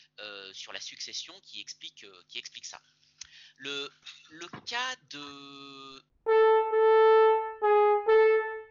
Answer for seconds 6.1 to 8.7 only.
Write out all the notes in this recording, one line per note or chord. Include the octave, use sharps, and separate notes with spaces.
A4
A4
G#4
A4